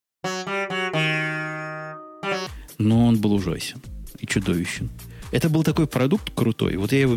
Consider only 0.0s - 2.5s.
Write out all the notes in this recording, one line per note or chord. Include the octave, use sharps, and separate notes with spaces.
F#3
G3
F#3
D#3
G3
F#3